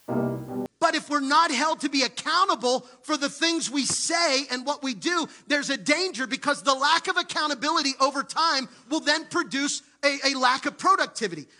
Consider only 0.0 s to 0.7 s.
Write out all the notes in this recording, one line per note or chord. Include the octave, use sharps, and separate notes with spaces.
C2 B2 G3 A#3 D#4
B2 G3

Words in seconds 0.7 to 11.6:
But if we're not held to be accountable for the things we say and what we do, there's a danger because the lack of accountability over time will then produce a, a, lack of productivity.